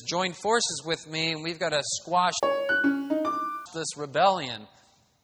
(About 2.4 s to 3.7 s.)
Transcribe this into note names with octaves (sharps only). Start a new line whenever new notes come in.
C#5
F#6
C#4
D#4
D6